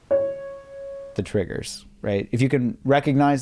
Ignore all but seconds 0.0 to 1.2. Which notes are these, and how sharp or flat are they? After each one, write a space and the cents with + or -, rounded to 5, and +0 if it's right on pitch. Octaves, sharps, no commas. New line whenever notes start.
C#5 -10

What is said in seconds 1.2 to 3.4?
the triggers, right? If you can recognize